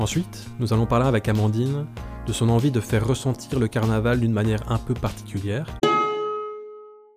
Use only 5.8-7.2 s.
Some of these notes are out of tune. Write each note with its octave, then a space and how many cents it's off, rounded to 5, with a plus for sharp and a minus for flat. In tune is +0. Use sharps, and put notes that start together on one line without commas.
G#4 +35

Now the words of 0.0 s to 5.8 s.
Ensuite, nous allons parler avec Amandine de son envie de faire ressentir le carnaval d'une manière un peu particulière,